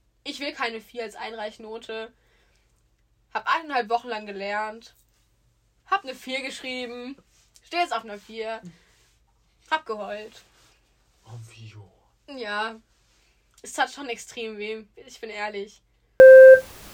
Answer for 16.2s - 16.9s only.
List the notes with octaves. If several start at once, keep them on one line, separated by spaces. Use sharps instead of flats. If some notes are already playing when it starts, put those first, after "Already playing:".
Already playing: C5